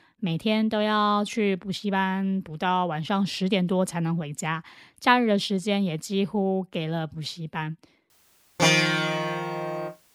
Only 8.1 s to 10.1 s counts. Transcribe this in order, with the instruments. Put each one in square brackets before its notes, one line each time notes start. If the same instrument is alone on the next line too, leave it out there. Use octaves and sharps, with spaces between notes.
[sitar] D#3 F3